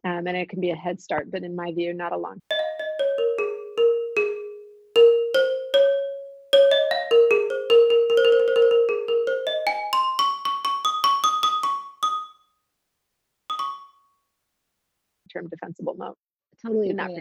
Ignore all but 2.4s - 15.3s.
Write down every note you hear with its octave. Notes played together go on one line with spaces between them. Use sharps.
D#5
F5
D#5
C#5
A#4
G#4
A#4
G#4
A#4
C5
C#5
C#5
D#5
F5
A#4
G#4
C5
A#4
A#4
A#4
C5
A#4
C5
A#4
C5
A#4
C5
A#4
G#4
A#4
C5
D#5
G#5
C6
C#6
C#6
C#6
D#6
C#6
D#6
D#6
C#6
D#6
D#6
C#6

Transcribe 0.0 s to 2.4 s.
Um, and it can be a head start, but in my view, not a long